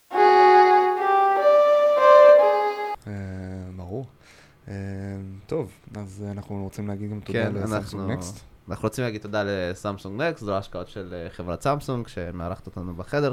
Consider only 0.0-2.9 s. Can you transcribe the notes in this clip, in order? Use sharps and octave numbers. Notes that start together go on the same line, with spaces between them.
F#4 G#4
G4
D5
C5 D5
G#4